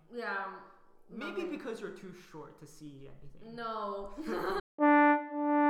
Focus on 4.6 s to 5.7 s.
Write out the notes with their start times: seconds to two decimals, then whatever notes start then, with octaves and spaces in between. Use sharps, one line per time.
4.81 D4
5.30 D4